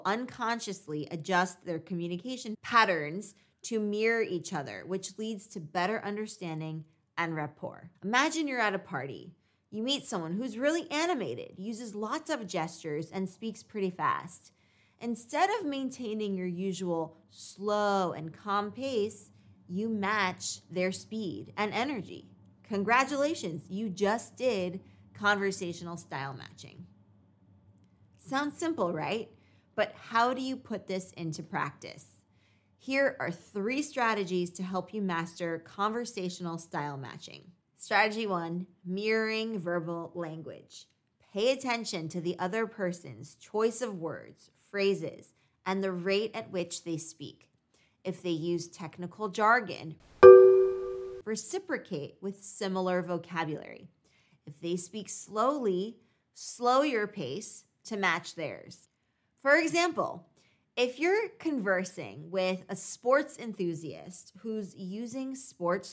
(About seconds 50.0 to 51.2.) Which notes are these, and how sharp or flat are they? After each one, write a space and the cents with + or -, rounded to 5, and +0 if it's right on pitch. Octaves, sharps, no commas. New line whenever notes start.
F#4 +45 B4 +0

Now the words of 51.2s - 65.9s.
reciprocate with similar vocabulary. If they speak slowly, slow your pace to match theirs. For example, if you're conversing with a sports enthusiast who's using sports